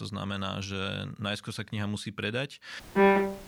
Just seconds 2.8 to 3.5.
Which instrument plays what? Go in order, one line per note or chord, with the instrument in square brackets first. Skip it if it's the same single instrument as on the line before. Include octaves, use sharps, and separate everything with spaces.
[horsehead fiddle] G3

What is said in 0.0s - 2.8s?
To znamená, že najskôr sa kniha musí predať,